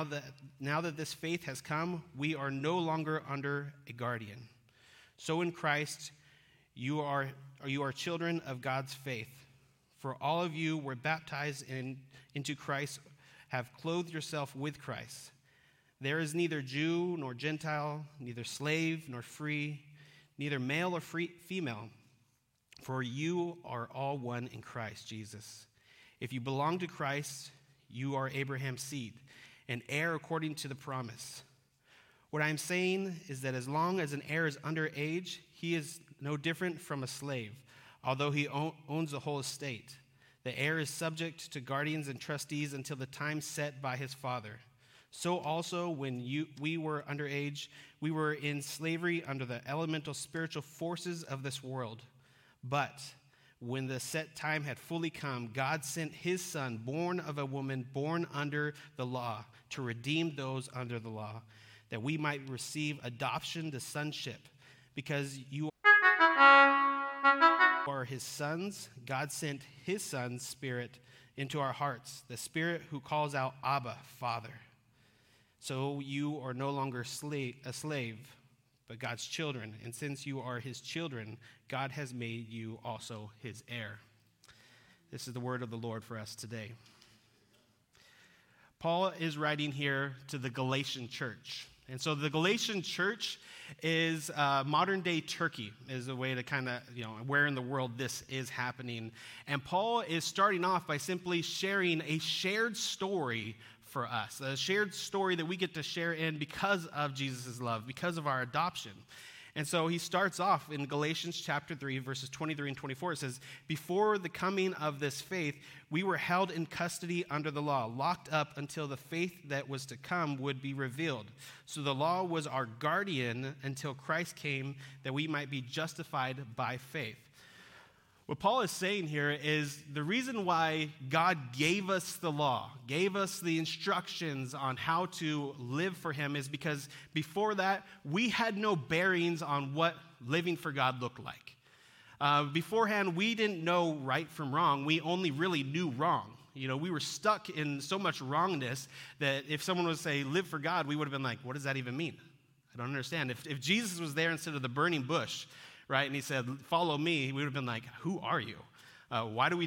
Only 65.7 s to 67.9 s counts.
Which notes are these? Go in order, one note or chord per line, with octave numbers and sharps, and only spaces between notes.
G#4
F#4
E4
C#4
C#4
E4
F#4